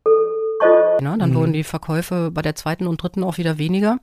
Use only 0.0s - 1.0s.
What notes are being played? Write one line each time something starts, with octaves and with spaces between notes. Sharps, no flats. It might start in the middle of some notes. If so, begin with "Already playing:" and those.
A4
F4 A4 C5 D#5 A5 C#6